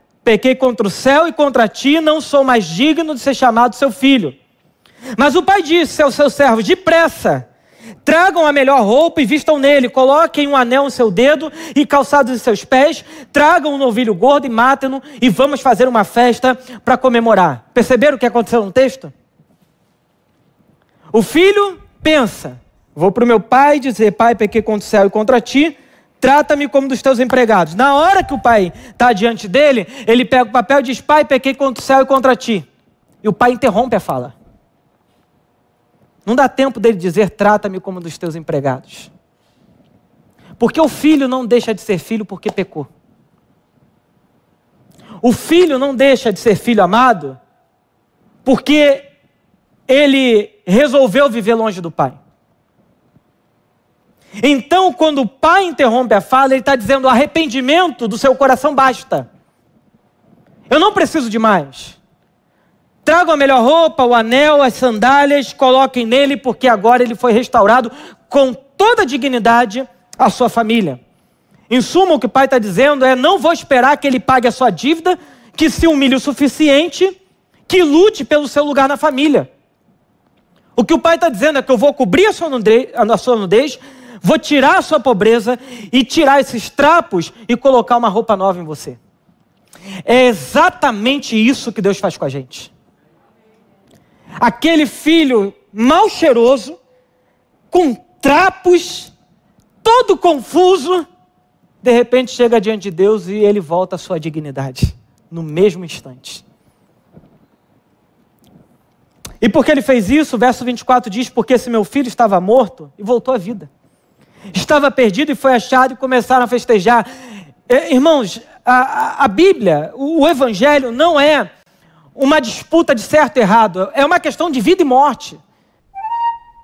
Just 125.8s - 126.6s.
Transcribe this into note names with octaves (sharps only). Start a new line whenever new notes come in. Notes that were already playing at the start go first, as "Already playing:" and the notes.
G5
A5
A#5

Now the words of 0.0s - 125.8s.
pequei contra o céu e contra ti, não sou mais digno de ser chamado seu filho. Mas o pai disse aos seus servos: Depressa, Tragam a melhor roupa e vistam nele, coloquem um anel no seu dedo e calçados em seus pés, tragam um novilho gordo e matem-no e vamos fazer uma festa para comemorar. Perceberam o que aconteceu no texto? O filho pensa: vou para o meu pai dizer, pai, pequei contra o céu e contra ti, trata-me como dos teus empregados. Na hora que o pai está diante dele, ele pega o papel e diz, pai, pequei contra o céu e contra ti. E o pai interrompe a fala. Não dá tempo dele dizer: trata-me como dos teus empregados. Porque o filho não deixa de ser filho porque pecou. O filho não deixa de ser filho amado porque ele resolveu viver longe do pai. Então, quando o pai interrompe a fala, ele está dizendo: arrependimento do seu coração basta. Eu não preciso de mais. Tragam a melhor roupa, o anel, as sandálias, coloquem nele, porque agora ele foi restaurado com toda a dignidade à sua família. Em suma, o que o pai está dizendo é: não vou esperar que ele pague a sua dívida, que se humilhe o suficiente, que lute pelo seu lugar na família. O que o pai está dizendo é que eu vou cobrir a sua, nudez, a sua nudez, vou tirar a sua pobreza e tirar esses trapos e colocar uma roupa nova em você. É exatamente isso que Deus faz com a gente aquele filho mal cheiroso, com trapos, todo confuso, de repente chega diante de Deus e ele volta à sua dignidade, no mesmo instante. E porque ele fez isso, o verso 24 diz: Porque esse meu filho estava morto e voltou à vida. Estava perdido e foi achado e começaram a festejar. É, irmãos, a, a Bíblia, o Evangelho não é uma disputa de certo e errado, é uma questão de vida e morte.